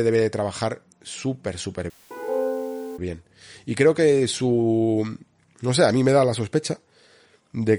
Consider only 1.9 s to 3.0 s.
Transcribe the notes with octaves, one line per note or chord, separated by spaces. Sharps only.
B4
G#4
A4
C4